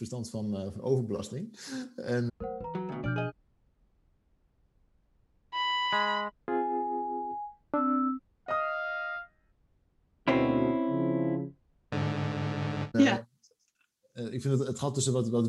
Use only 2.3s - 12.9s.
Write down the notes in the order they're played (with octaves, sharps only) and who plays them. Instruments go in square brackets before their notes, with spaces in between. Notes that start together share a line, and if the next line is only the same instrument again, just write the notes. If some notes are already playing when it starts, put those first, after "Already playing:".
[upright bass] F#3 A3 [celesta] A#4 C5 F#5
[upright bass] E3 [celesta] B4 A#5
[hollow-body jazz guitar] F#3
D2 B2
[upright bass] B2 F3 [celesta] D4 F6 G6 [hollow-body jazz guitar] D5
[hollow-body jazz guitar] G#4 D#5
[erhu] B5
[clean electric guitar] G#3
[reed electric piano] C4 F4 G#4 [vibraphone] G#5
[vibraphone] C4 E6 [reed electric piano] D4
[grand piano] D#5 D#6 [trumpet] F5
[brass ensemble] D2 B2 [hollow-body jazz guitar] C4 C#4 E4
[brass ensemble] C#3 F3
[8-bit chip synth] G#2 D3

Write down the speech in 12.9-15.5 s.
uh, ja. ik vind het, het gaat tussen wat, wat